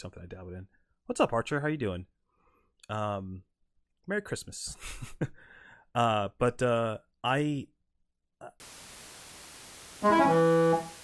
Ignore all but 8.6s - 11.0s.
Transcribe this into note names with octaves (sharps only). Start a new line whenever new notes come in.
G#3
E4
C#4
E3